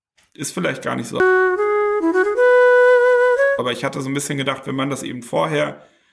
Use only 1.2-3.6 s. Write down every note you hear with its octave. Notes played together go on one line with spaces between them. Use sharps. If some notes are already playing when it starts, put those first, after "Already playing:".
Already playing: F#4
G#4
E4
F#4
G#4
B4
C#5